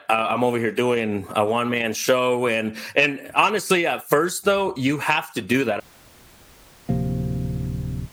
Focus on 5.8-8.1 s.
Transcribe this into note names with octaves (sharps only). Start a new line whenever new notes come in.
D1 C3 F3 A#3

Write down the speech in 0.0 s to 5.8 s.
Uh, i'm over here doing a one man show. And and honestly at first though you have to do that.